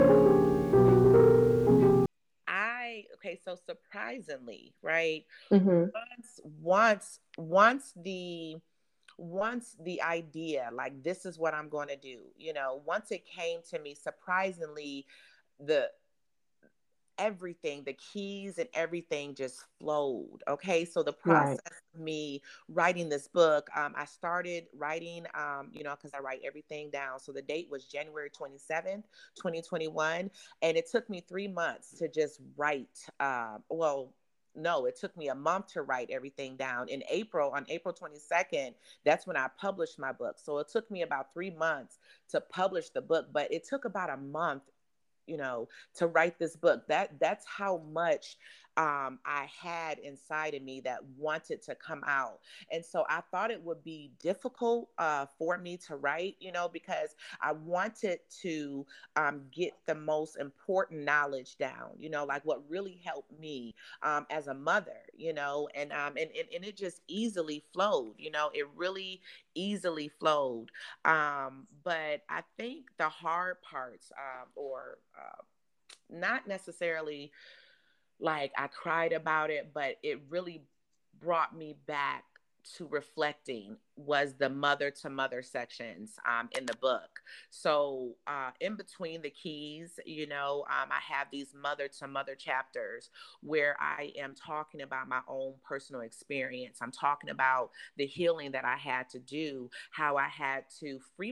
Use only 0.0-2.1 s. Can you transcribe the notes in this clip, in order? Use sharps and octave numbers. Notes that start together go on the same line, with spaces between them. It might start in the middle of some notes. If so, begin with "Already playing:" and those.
Already playing: C#3 F3 A#3 D4 C5 C#5
G#4
G4
B2 F#3 B3 G4
F#4
G4
A#4
A4
C3 F3 A#3 G#4
G4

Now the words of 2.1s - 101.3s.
I okay, so surprisingly, right? Mm-hmm. Once once once the once the idea like this is what I'm going to do, you know, once it came to me surprisingly the everything the keys and everything just flowed okay so the Right. process of me writing this book um, i started writing um, you know because i write everything down so the date was january 27th 2021 and it took me three months to just write uh, well no it took me a month to write everything down. In april on april 22nd that's when i published my book. So it took me about three months to publish the book but it took about a month you know to write this book. That that's how much um, i had inside of me that wanted to come out. And so i thought it would be difficult uh, for me to write you know because i wanted to um, get the most important knowledge down you know like what really helped me um, as a mother you know and, um, and, and and it just easily flowed you know it really easily flowed. Um, but I think the hard parts, um, or uh, not necessarily like I cried about it, but it really brought me back to reflecting was the mother to mother sections um, in the book. So, uh, in between the keys, you know, um, I have these mother to mother chapters where I am talking about my own personal experience. I'm talking about the healing that I had to do, how I had to free